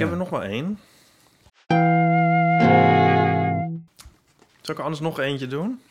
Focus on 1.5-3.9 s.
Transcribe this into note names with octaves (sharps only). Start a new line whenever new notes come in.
E3 F5 G5
G#2 C3 A#3 F#4 G#4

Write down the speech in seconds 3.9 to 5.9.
Zal ik er anders nog eentje doen?